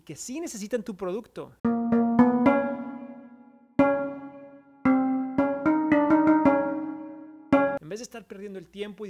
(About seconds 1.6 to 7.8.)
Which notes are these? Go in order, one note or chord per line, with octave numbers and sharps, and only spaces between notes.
A#3
A#3
B3
C#4
C#4
C4
C#4
D#4
D4
D#4
D#4
C#4
C#4